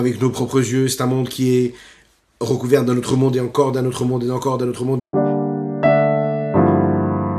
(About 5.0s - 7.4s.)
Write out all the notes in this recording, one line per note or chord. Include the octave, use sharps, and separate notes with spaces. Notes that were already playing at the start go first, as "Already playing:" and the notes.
D3 G3 A#3 D4
D3 A3 D4 E5
G2 D3 F3 A#3 E4